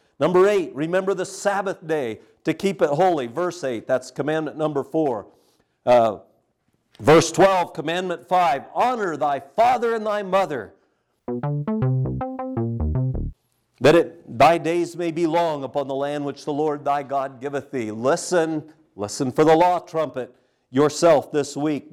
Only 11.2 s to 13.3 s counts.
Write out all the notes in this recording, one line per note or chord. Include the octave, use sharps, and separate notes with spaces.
B2
D3
A3
C3
C2
C4
C4
A#2
D#2
C3
D#1